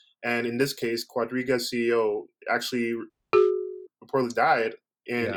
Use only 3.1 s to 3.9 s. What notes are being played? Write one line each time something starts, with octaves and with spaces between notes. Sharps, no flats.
F#4 G#4